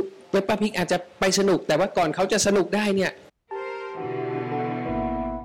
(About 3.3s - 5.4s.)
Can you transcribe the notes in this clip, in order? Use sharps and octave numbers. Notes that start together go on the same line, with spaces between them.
G4 A#4 C5 A5
B2 D3 E3 F#4
A4 F#5
G#1 A#3 B3 E4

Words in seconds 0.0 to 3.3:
เปปปาพิกอาจจะไปสนุกแต่ว่าก่อนเขาจะสนุกได้เนี่ย